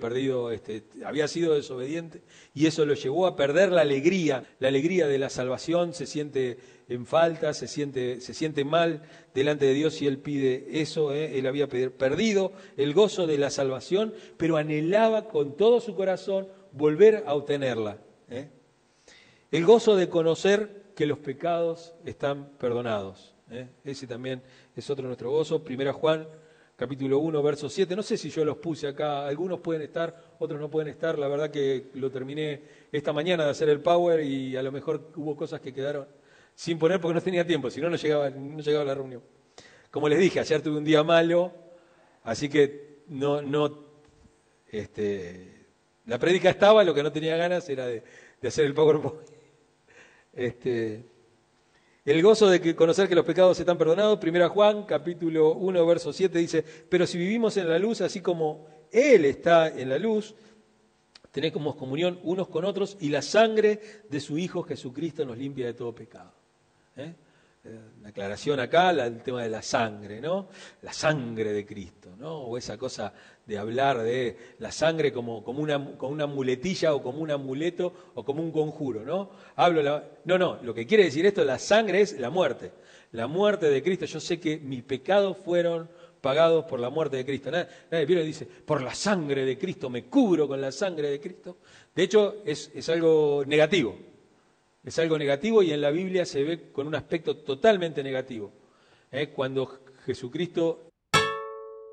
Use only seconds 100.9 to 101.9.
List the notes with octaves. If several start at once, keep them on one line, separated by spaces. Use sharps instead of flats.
A4 C#5